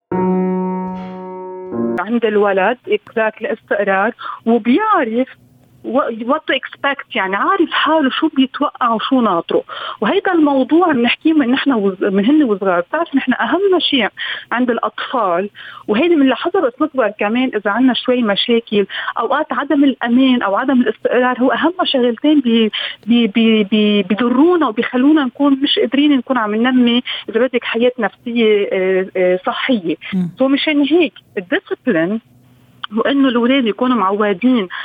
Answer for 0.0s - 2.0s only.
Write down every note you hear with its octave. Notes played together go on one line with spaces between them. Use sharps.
F#3
A#2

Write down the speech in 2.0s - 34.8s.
عند الولد exact الاستقرار وبيعرف what to expect يعني عارف حاله شو بيتوقع وشو ناطره. وهيدا الموضوع بنحكيه من نحن وز... من هن وصغار. بتعرف نحن أهم شيء عند الأطفال وهيدي بنلاحظها بس نكبر كمان إذا عندنا شوي مشاكل أوقات عدم الأمان أو عدم الاستقرار هو أهم شغلتين بي... بي... بي... بي... بيضرونا وبيخلونا نكون مش قادرين نكون عم ننمي إذا بدك حياة نفسية آه، آه، صحية. so مشان هيك ال discipline وإنه الأولاد يكونوا معودين